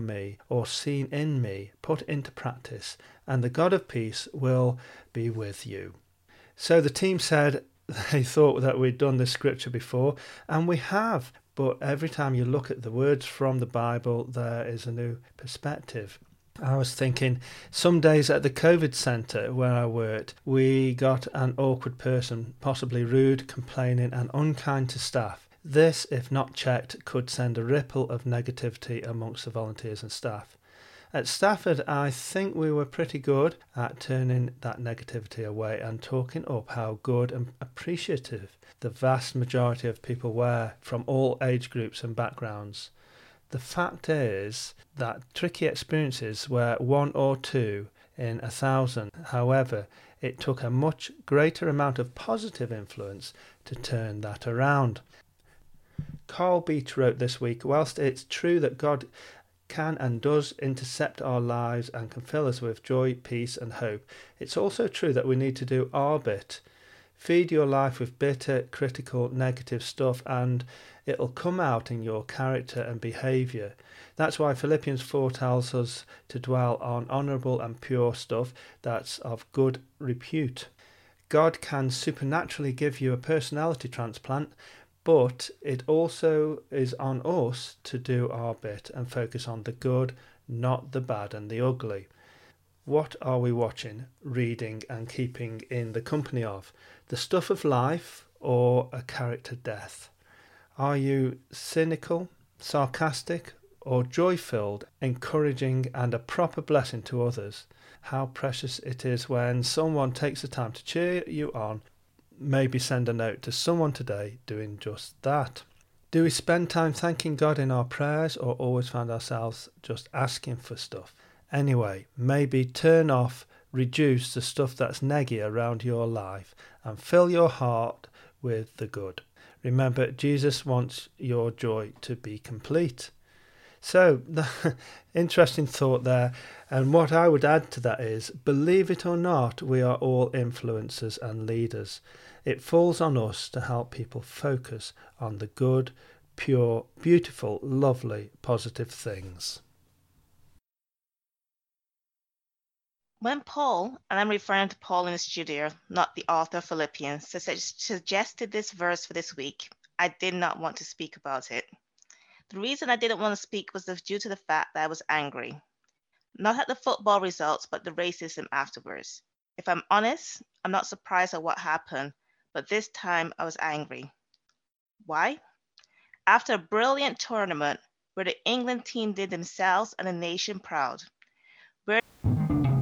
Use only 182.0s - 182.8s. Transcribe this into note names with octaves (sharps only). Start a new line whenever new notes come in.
D2 G#2 B2 D#3
D#3 G#3
F1 D2 D4
A1 G2 C3